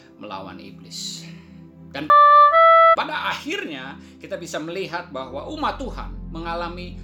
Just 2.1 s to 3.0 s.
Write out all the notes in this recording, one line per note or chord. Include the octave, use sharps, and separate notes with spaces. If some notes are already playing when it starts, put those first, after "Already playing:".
Already playing: D5
E5